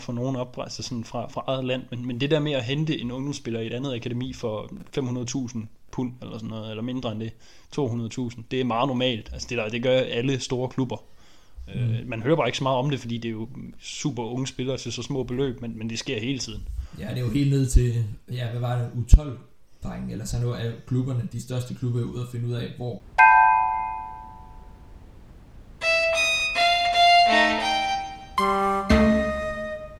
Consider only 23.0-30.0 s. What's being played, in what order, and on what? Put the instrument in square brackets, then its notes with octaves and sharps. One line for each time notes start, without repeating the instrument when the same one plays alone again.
[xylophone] F#5 A5 B5 G6 C7 D#7
[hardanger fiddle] E5
D#6
F5
F5
A3 D#4
G5
[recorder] G3 [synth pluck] C6
[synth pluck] C#2 A3 C7 [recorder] D#5